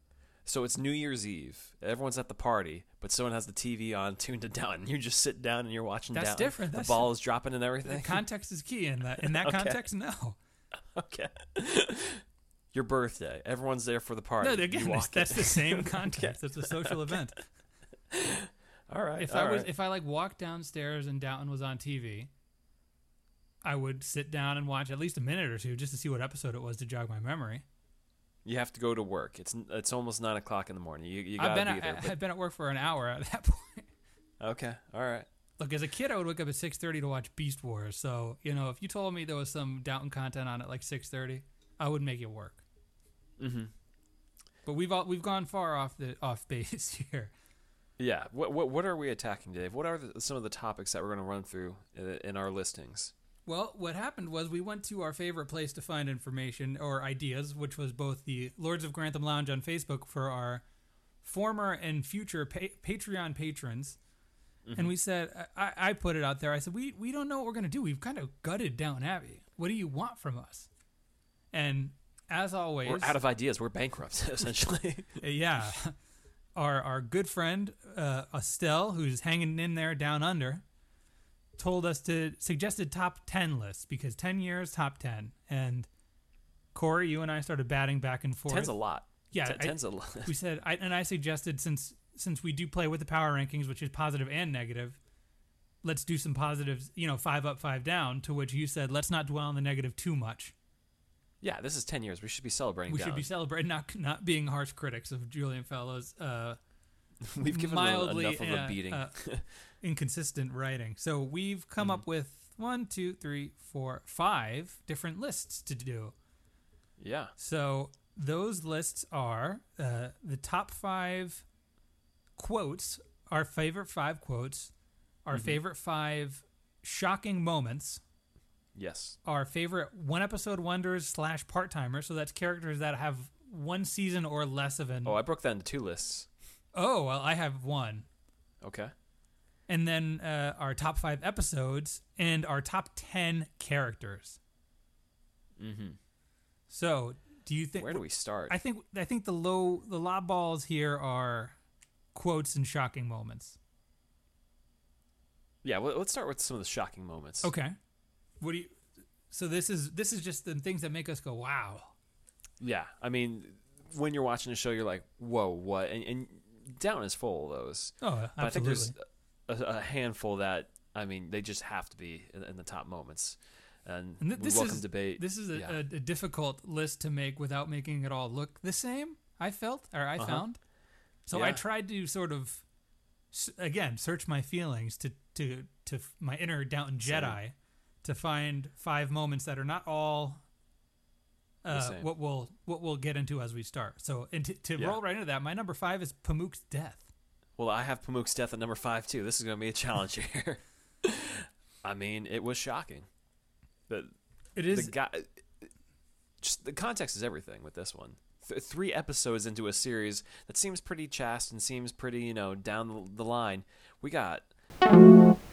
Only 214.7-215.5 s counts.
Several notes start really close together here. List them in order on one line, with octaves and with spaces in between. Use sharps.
F#4 A3 G#3 F3